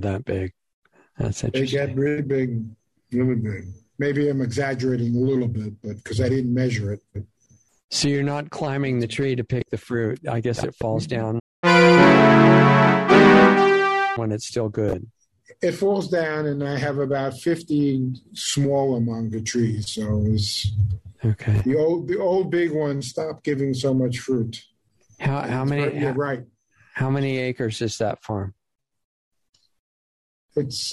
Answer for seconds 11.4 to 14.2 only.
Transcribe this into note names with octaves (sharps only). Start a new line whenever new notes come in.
F3 F4 B4 D7
C#3 F#3 A3 E4
D#3 G3 G#3 B3 F#4 G4
G4